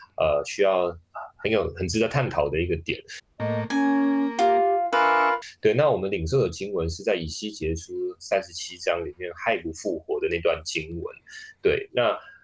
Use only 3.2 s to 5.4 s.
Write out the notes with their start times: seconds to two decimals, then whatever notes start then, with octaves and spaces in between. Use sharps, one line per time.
3.40 A2 A#3 D#5
3.70 A#3 C#4 G#5
4.39 F4 G4
4.93 D4 F4 A#4 B4 E5 F5 G#5 C#6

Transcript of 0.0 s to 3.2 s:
呃需要很有很值得探讨的一个点。